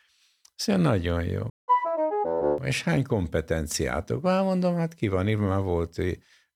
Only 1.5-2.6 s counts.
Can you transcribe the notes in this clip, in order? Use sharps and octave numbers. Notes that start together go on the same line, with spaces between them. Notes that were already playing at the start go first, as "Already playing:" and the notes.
B5
E4
D#4
G#4
E2
D2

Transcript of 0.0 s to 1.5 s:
Szóval nagyon jó.